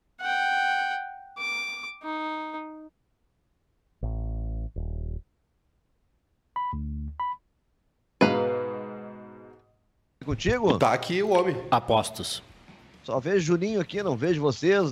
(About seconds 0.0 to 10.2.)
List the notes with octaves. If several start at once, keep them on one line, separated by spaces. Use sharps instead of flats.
F#5 G5
D6
D#4
A1
D#1
B5
D2
B5
G#2 B2 G#3 B4 F5 A#5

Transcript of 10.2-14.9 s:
contigo? Tá aqui o homem. Apostos. Só vejo Juninho aqui, não vejo vocês,